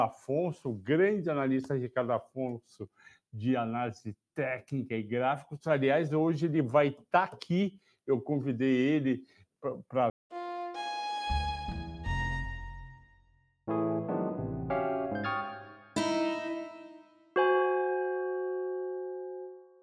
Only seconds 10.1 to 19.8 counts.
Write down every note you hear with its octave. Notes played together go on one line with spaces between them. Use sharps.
F4
G#5
D2
E2 E3
F1 A#5
A2 E3 A3 E4 G#4
D#3 F3 F#3 G#3 B3 D4
A1 C3
C#4 F#4 G4 C#5 E5 F5
G#2 G6
G5 C#6 D#6 F6 G#6 A6
D#4 E4
F#4 C5 G#5